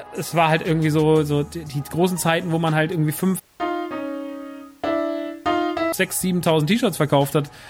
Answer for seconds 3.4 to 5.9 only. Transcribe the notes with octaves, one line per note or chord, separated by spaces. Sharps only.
D#4 F4
C#4 D#4
D4 E4
D#4 F4
E4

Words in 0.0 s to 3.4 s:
es war halt irgendwie so, so die, die großen Zeiten, wo man halt irgendwie 5,